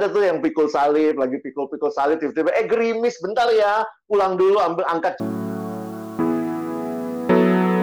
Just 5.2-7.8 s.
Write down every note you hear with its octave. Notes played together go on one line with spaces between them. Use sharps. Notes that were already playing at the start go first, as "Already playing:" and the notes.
Already playing: A2 F#3 A3 C#4 F#4
E3 B3 E4 G#4
F#3 B3 E4 A4